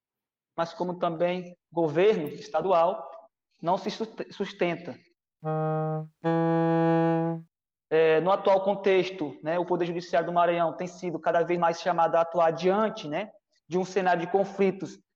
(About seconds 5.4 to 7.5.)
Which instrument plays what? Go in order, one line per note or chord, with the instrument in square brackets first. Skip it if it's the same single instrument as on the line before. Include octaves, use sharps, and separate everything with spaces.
[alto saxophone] D#3
E3